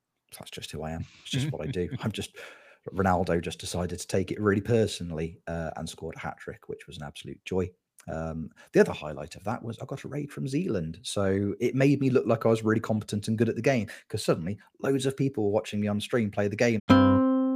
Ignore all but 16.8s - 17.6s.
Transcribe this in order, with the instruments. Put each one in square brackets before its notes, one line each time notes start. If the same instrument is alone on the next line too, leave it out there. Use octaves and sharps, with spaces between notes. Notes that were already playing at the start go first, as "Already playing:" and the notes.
[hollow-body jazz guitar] G2 C4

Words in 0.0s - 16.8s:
That's just who I am. It's just what I do. I'm just Ronaldo just decided to take it really personally uh, and scored a hat trick, which was an absolute joy. Um, the other highlight of that was I got a raid from Zealand. So it made me look like I was really competent and good at the game because suddenly loads of people were watching me on stream play the game.